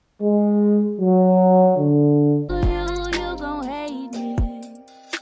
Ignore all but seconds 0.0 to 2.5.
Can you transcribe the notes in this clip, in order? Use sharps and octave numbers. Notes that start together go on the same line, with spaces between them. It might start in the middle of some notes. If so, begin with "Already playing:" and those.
G#3
F#3
D3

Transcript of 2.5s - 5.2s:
you, you gon' hate me.